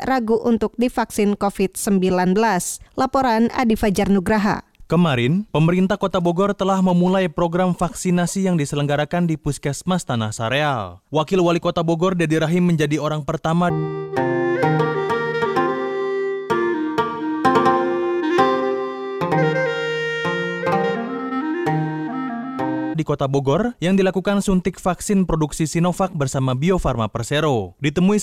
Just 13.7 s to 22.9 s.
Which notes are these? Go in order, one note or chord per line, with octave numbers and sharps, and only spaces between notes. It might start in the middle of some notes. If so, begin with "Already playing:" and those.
Already playing: D#3 G4
G4
C3 F4
C5
D#3 A#4
A#3 A#4
G4
A#3 A#4
A#4
A#3 G4
C4 F4
G4
A#3 F4
D#4
A#3
D#4
C4 F4
A#3
C4
D#4
F4
C4 G4
G4
F3
D#3
C5
A#4
C5
A#4
F3
F3 C5
G3 A#4
A#4
A#3
C4
C4
C4
D#4
F4
D#3 D#4
A#3
C4
A#3
C4
C3 D#4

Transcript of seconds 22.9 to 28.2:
di Kota Bogor yang dilakukan suntik vaksin produksi Sinovac bersama Bio Farma Persero. Ditemui